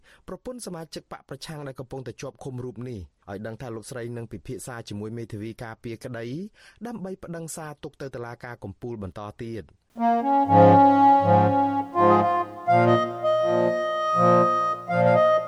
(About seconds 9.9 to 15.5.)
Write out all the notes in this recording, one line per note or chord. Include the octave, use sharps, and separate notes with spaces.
A#3
C#4
G#2 F3 C#4
G#2 F3
G#2 F3 F4
G#4
F4
A#2 F3 F5
D#5
D#5
A#2 F3
A#2 F3
A#2 F3 F5
F5
D#5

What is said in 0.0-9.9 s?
ប្រពន្ធសមាជិកបកប្រឆាំងដែលកំពុងតែជាប់ឃុំរូបនេះឲ្យដឹងថាលោកស្រីនឹងពិភាក្សាជាមួយមេធាវីការពារក្តីដើម្បីប្តឹងសារទុកទៅតុលាការកំពូលបន្តទៀត